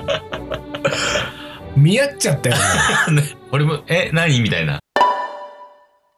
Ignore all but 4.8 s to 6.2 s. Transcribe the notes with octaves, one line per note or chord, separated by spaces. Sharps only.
D5 B5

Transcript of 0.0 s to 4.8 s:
見合っちゃったよ俺も、え、何？みたいな。